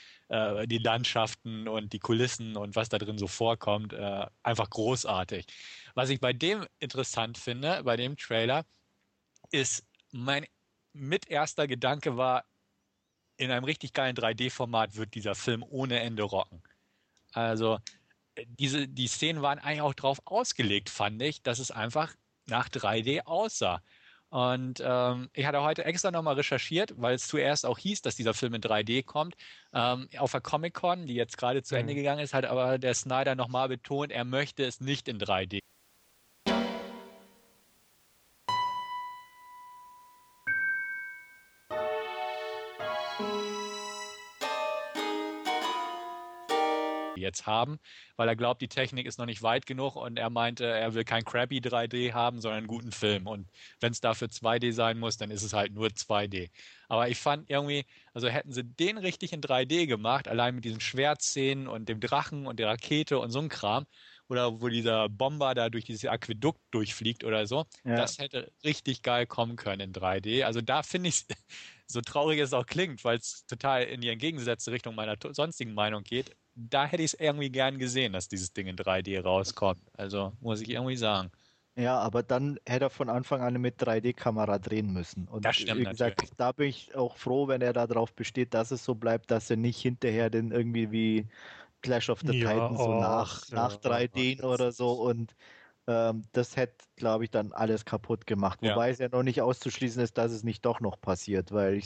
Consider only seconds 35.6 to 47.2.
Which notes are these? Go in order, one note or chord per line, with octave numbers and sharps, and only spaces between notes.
G3 A#3 B4 C#5 E5
B5
G6 C#7
F#4 A4 D#5 A5
D#5 F5 G#5 B5 C#6
G#3 B5 E6 B6
C5 D5 D#5 A5
D#4 G#4 D#6
D#4 F#4 A#4 C6
F4 C#5 B5 D#6
D#4 G4 A#4 D5